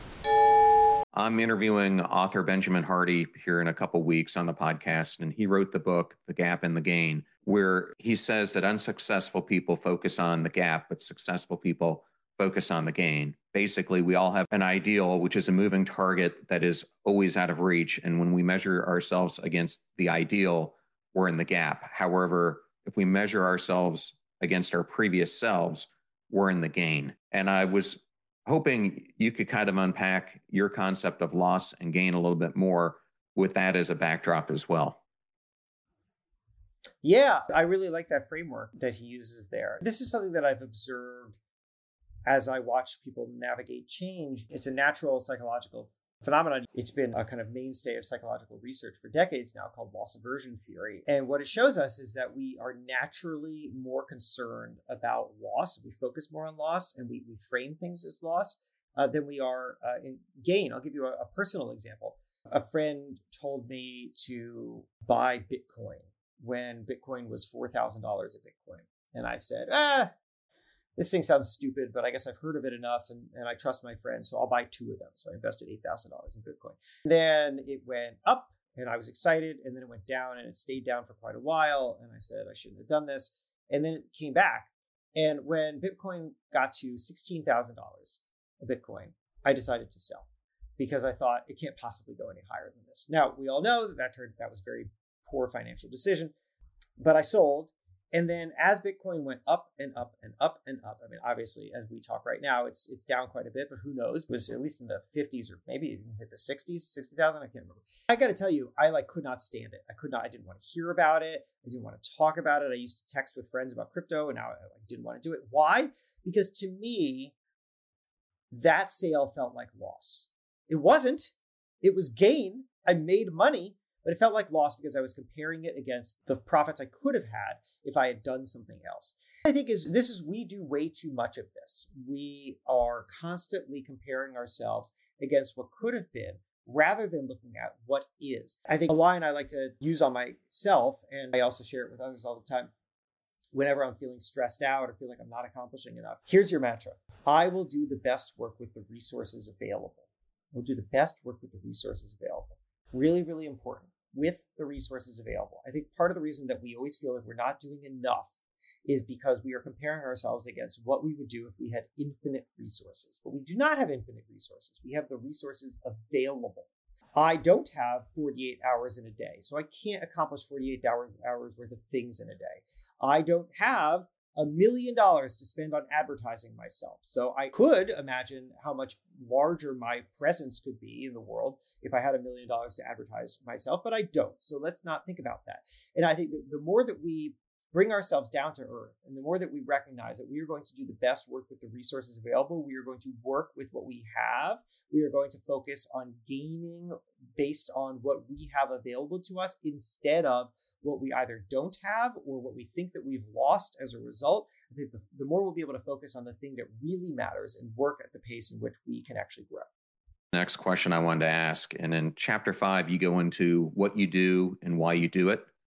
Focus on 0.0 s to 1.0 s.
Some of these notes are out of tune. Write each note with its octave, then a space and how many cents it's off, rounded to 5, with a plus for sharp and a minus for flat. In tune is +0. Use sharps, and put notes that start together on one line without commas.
A4 +0 D5 -45 G#5 +0